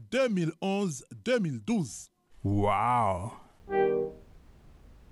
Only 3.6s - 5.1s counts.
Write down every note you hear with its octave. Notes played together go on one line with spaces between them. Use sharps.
G2 D#3 G3 B3 G4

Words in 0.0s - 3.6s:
2011-2012. Waw!